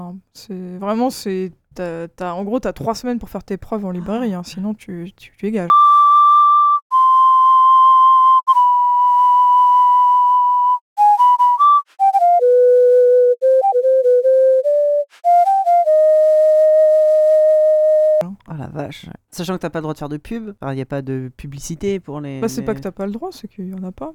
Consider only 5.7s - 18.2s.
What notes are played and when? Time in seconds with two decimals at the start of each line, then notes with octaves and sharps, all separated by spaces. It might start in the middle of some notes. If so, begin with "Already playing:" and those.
Already playing: D6
6.92 C6
8.48 C6
8.55 B5
10.98 G#5
11.19 B5
11.39 B5
11.59 D6
12.00 G5
12.13 G5
12.20 F5
12.41 B4
13.42 C5
13.63 G5
13.74 B4
13.83 C5
14.04 B4
14.23 C5
14.64 D5
15.25 F5
15.46 G5
15.65 F5
15.86 D#5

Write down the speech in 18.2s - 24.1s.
hein. Oh la vache. Ouais. Sachant que t'as pas le droit de faire de pub. Il n'y a pas de publicité pour les. Bah, c'est les- pas que t'as pas le droit, c'est qu'il y en a pas.